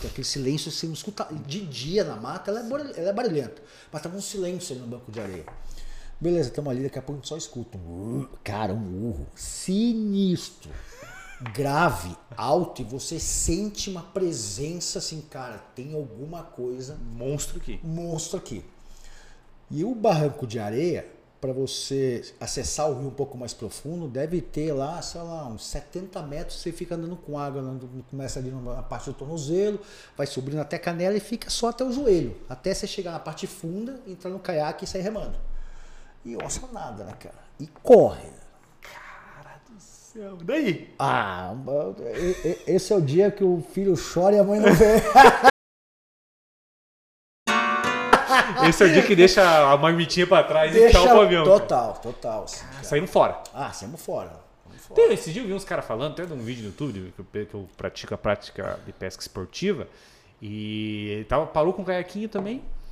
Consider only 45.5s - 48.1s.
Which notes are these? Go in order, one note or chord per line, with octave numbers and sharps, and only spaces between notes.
A3 A#3 F4 F#4 D5 A#5
B3 F4